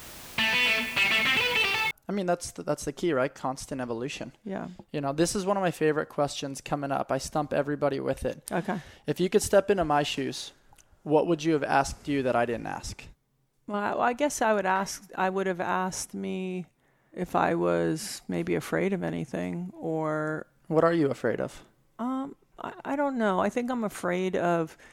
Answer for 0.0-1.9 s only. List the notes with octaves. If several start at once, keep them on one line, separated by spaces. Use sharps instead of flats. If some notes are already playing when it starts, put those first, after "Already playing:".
A3
B3
A3
G3
A3
C4
A4
B4
A4
G4
A4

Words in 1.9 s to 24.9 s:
I mean that's the, that's the key, right? Constant evolution. Yeah. You know, this is one of my favorite questions coming up. I stump everybody with it. Okay. If you could step into my shoes, what would you have asked you that I didn't ask? Well, I guess I would ask, I would have asked me if I was maybe afraid of anything or What are you afraid of? Um, I, I don't know. I think I'm afraid of